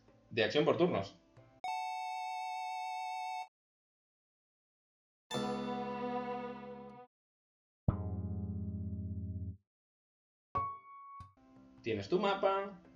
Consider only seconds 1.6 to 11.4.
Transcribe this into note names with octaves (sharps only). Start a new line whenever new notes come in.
F#5 A5
C#2 B3 A5
F2 G#2 G3 G#3
C#6